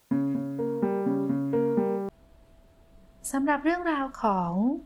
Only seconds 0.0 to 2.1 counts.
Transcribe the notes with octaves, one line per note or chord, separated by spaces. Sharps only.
C#3
C#3
A#3
G3
C#3
C#3
A#3
G3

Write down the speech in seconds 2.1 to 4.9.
สำหรับเรื่องราวของ